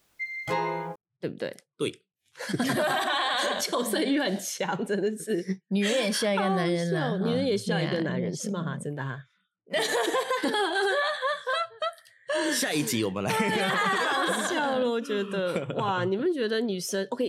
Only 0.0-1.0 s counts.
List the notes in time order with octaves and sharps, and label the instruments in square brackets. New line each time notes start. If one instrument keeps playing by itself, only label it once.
[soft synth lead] C7
[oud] E3 F3 G#4 [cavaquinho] B4 C5 A#5